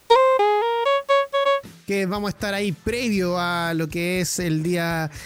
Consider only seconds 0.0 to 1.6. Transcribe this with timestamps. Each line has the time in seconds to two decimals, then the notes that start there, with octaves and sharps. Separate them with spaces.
0.10 A#4
0.15 C5
0.39 G#4
0.62 A#4
0.85 C#5
1.09 C#5
1.33 C#5
1.45 C#5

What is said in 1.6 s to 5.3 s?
Que vamos a estar ahí previo a lo que es el día